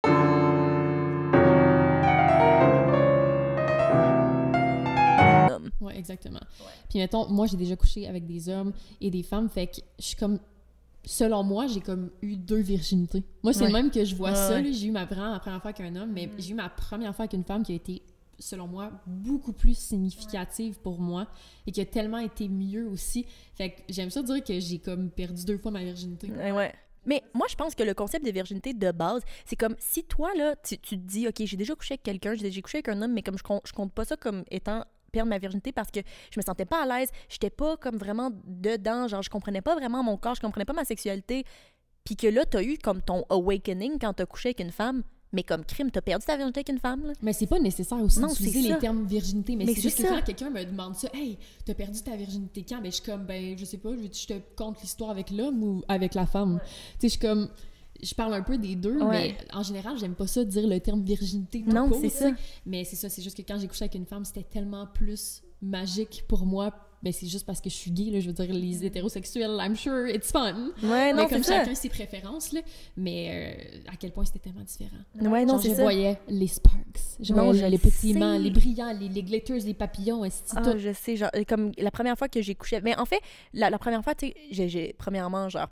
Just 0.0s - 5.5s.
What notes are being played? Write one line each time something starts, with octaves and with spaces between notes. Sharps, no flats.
F#2 D3 F3 A4
F2 C3 D#3 F#3 C#5
G5
F#5
F5
E5
A#4
C#2 C#3 E3 C5
D5
C#5
D#5
D#5
E5
D2 C3 E3
F5
A5
G#5
G5
G#2 D#3 F#3 F#5